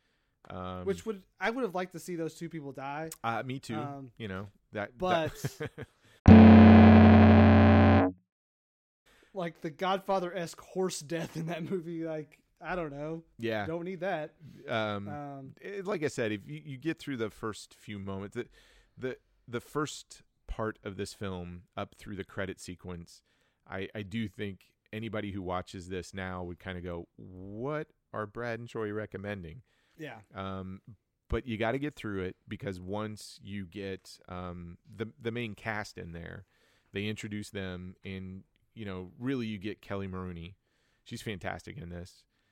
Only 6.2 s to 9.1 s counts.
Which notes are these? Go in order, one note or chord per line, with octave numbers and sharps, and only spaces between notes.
F#2 A3